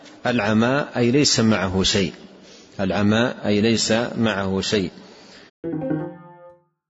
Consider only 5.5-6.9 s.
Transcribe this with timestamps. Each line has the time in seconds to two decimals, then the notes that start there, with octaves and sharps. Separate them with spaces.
5.64 E3
5.73 D#3
5.81 C4
5.90 D#3
5.99 F3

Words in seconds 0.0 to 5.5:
العماء أي ليس معه شيء. العماء أي ليس معه شيء.